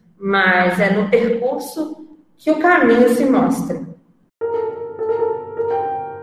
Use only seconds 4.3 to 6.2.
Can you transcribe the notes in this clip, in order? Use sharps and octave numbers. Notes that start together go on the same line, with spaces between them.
A#4
A4
A#4
A4
A#4
A4
A#4
G5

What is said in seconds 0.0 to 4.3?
mas é no percurso que o caminho se mostra.